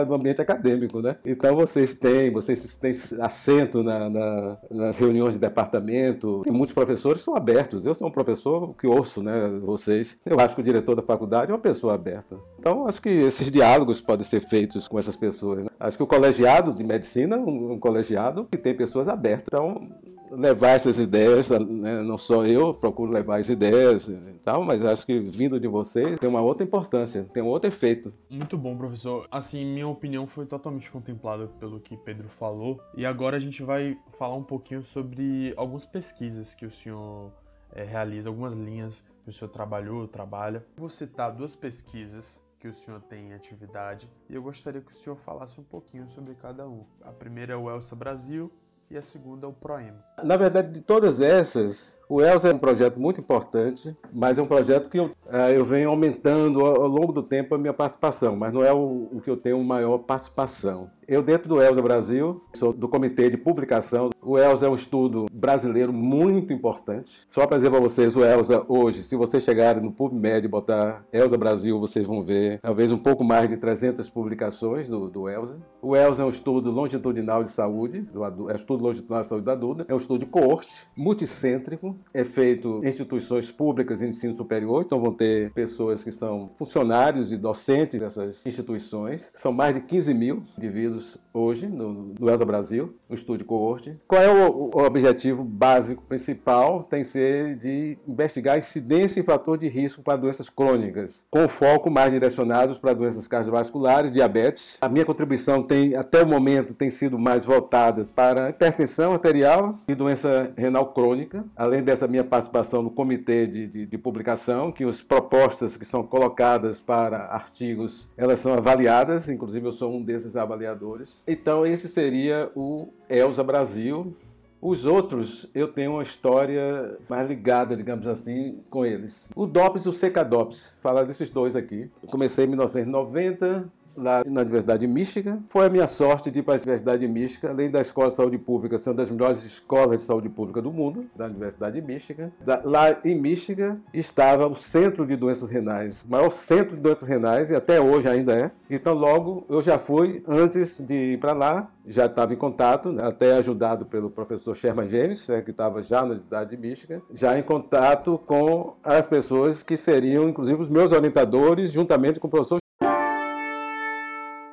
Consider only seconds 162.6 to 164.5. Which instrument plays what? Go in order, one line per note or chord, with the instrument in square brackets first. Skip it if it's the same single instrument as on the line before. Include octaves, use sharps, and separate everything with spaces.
[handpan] D4 [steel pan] F4 G4 [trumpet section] A4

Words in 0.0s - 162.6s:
do ambiente acadêmico, né? Então vocês têm, vocês têm assento na, na, nas reuniões de departamento. Tem muitos professores são abertos. Eu sou um professor que ouço, né, vocês. Eu acho que o diretor da faculdade é uma pessoa aberta. Então acho que esses diálogos podem ser feitos com essas pessoas. Né? Acho que o colegiado de medicina um, um colegiado que tem pessoas abertas. Então, levar essas ideias, né? não só eu procuro levar as ideias e tal, mas acho que vindo de vocês tem uma outra importância, tem um outro efeito. Muito bom, professor. Assim, minha opinião foi totalmente contemplada pelo que Pedro falou. E agora a gente vai falar um pouquinho sobre algumas pesquisas que o senhor é, realiza, algumas linhas que o senhor trabalhou, trabalha. Vou citar duas pesquisas que o senhor tem em atividade e eu gostaria que o senhor falasse um pouquinho sobre cada um. A primeira é o Elsa Brasil e a segunda é o Proem. Na verdade, de todas essas, o Elsa é um projeto muito importante, mas é um projeto que eu, eh, eu venho aumentando ao, longo do tempo a minha participação, mas não é o, o que eu tenho maior participação. Eu, dentro do ELSA Brasil, sou do comitê de publicação. O ELSA é um estudo brasileiro muito importante. Só para dizer para vocês, o ELSA hoje, se vocês chegarem no PubMed e botar ELSA Brasil, vocês vão ver talvez um pouco mais de 300 publicações do, do ELSA. O ELSA é um estudo longitudinal de saúde, do, é um estudo longitudinal de saúde da Duda. É um estudo de coorte, multicêntrico, é feito em instituições públicas de ensino superior, então vão ter pessoas que são funcionários e docentes dessas instituições. São mais de 15 mil indivíduos hoje no, no ESA Brasil, no estúdio coorte. Qual é o, o, objetivo básico principal? Tem que ser de investigar incidência e fator de risco para doenças crônicas, com foco mais direcionados para doenças cardiovasculares, diabetes. A minha contribuição tem, até o momento, tem sido mais voltada para hipertensão arterial e doença renal crônica, além dessa minha participação no comitê de, de, de publicação, que as propostas que são colocadas para artigos, elas são avaliadas, inclusive eu sou um desses avaliadores então esse seria o Elsa Brasil. Os outros, eu tenho uma história mais ligada, digamos assim, com eles. O DOPS e o CKDOPS, falar desses dois aqui. Eu comecei em 1990, lá na Universidade de Michigan. Foi a minha sorte de ir para a Universidade de Michigan, além da Escola de Saúde Pública, ser uma das melhores escolas de saúde pública do mundo, da Universidade de Michigan. Lá em Michigan estava o Centro de Doenças Renais, o maior centro de doenças renais, e até hoje ainda é. Então, logo eu já fui, antes de ir para lá, já estava em contato, né, até ajudado pelo professor Sherman James, né, que estava já na Universidade de Michigan, já em contato com as pessoas que seriam, inclusive, os meus orientadores, juntamente com o professor